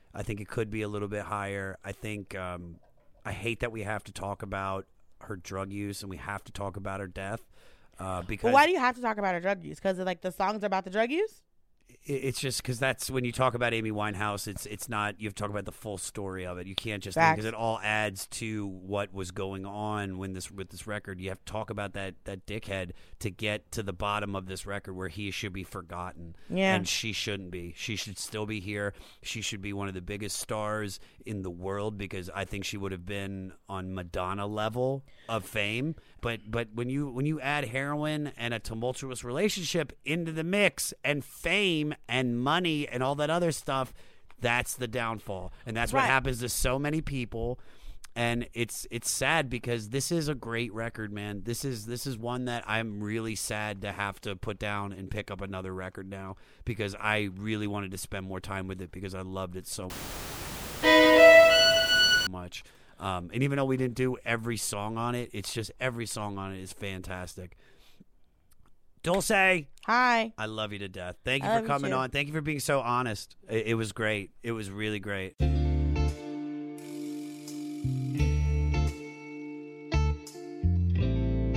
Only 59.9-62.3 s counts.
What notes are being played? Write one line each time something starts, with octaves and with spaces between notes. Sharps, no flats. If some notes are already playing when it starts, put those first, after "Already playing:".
D#4 B4
E5
F#6
F#6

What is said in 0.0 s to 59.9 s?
I think it could be a little bit higher. I think um, I hate that we have to talk about her drug use and we have to talk about her death uh, because but why do you have to talk about her drug use? Because like the songs are about the drug use. It- it's just because that's when you talk about Amy Winehouse, it's it's not you have to talk about the full story of it. You can't just because it all adds to what was going on when this with this record. You have to talk about that that dickhead to get to the bottom of this record where he should be forgotten. Yeah. and she shouldn't be. She should still be here. She should be one of the biggest stars in the world because I think she would have been on Madonna level of fame. But but when you when you add heroin and a tumultuous relationship into the mix and fame and money and all that other stuff, that's the downfall. And that's what happens to so many people. and it's it's sad because this is a great record, man. This is this is one that I'm really sad to have to put down and pick up another record now because I really wanted to spend more time with it because I loved it so